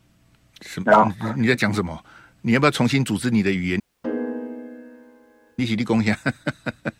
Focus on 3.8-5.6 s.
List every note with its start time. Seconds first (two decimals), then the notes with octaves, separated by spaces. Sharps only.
4.04 A#3 B3 D#4 E4 G#4 C5